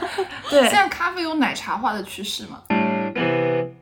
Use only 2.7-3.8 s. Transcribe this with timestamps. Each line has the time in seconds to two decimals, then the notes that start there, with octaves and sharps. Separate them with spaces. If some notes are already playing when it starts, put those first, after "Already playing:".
Already playing: A2 G3 D4
3.16 C3 E3 B3